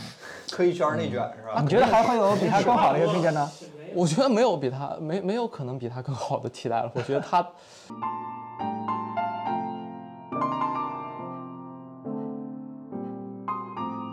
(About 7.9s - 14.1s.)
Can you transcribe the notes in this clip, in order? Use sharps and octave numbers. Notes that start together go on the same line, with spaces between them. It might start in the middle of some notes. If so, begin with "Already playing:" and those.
Already playing: A#2 A3 D4 A#5 D6
A5 C6
A2 G3 D4 G5 A#5
A5 C6
F5 A5
C3 F3 A3 G5 A#5
C3 D#3 A#3 D4 D6
C6
A#5
A5 C6
A#5 D6
C3 F3 C4
D3 A3 C4
A#2 G3 C4
C6 D#6
A2 F3 C4 A#5 D6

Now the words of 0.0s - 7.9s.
科一圈内卷是吧？你觉得还会有比它更好的一个推荐呢？我觉得没有比它没没有可能比它更好的替代了。我觉得它，